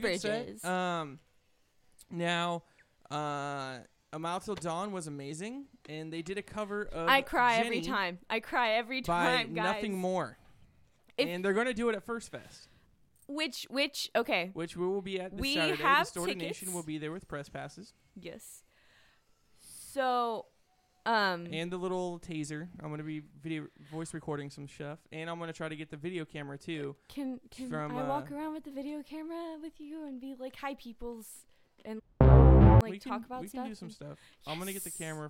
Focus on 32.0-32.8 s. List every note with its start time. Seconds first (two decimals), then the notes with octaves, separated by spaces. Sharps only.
32.21 C2
32.60 A2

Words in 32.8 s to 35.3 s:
like we can, talk about we stuff? can do some and- stuff. I'm going to get the camera